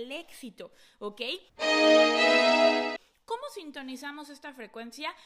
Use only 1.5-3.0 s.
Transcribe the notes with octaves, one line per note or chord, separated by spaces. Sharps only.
A#3 D#4 G#4 D#5
B3 D#4 G#4 E5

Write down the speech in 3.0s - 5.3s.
¿Cómo sintonizamos esta frecuencia?